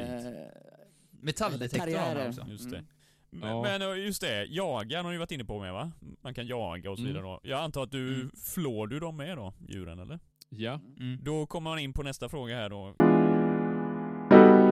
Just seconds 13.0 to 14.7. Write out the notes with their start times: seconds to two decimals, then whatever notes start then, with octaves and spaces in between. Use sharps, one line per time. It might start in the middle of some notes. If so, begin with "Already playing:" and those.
Already playing: E3 G#3 B3 D4 F4
14.31 G3 B3 D#4 F#4 A4